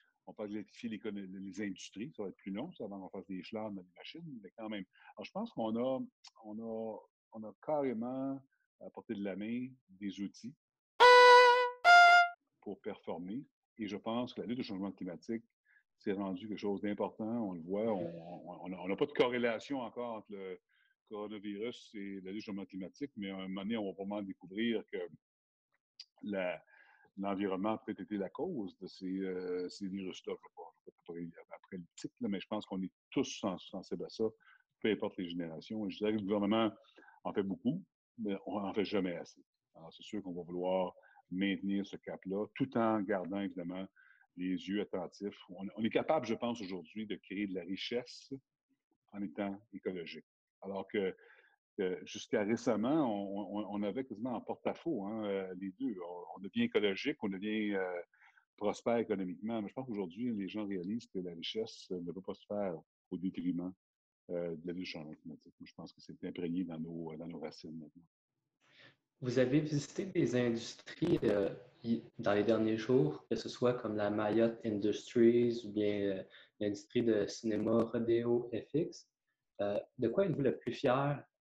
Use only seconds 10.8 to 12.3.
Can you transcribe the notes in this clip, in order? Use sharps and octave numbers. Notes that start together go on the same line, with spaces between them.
B4
F5